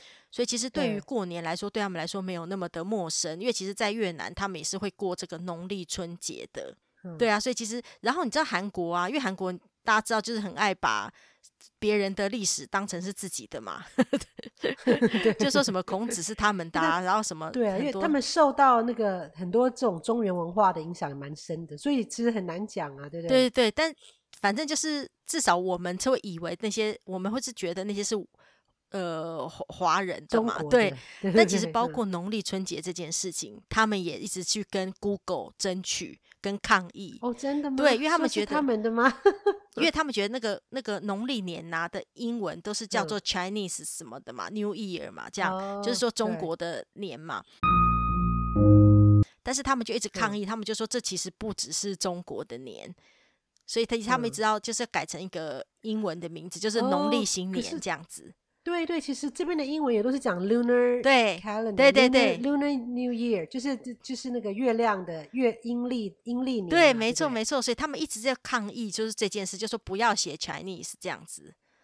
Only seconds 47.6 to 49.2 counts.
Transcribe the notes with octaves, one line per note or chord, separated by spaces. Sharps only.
A#1 D#6
A#1
G#2